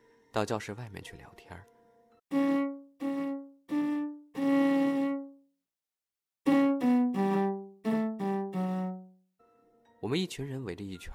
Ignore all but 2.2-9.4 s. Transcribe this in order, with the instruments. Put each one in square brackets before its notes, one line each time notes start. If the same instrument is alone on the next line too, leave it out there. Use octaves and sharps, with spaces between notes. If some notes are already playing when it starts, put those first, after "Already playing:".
[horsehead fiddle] C#4
C#4
D4
C#4
C#4
B3
G3
A3
G3
F#3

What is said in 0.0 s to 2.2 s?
到教室外面去聊天。